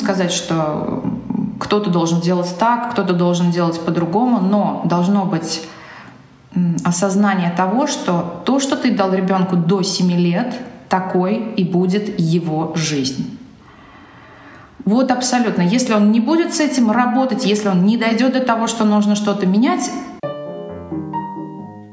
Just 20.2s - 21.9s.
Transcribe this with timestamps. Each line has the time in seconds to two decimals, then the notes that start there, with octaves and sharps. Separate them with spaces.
20.23 D3 D5
20.46 F3 G#3 C4
20.69 F2
20.91 D#3 G3
21.13 G2 A#5
21.36 D#3 G3 C4
21.58 G#2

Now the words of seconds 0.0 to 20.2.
сказать, что кто-то должен делать так, кто-то должен делать по-другому, но должно быть осознание того, что то, что ты дал ребенку до 7 лет, такой и будет его жизнь. Вот абсолютно. Если он не будет с этим работать, если он не дойдет до того, что нужно что-то менять,